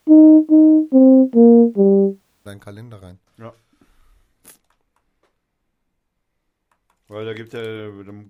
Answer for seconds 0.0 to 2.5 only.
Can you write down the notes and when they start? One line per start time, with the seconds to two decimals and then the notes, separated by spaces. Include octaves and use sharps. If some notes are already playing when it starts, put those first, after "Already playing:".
0.09 D#4
0.51 D#4
0.93 C4
1.35 A#3
1.77 G3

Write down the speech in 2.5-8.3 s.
deinen Kalender rein. Ja. Weil da gibt ja, dann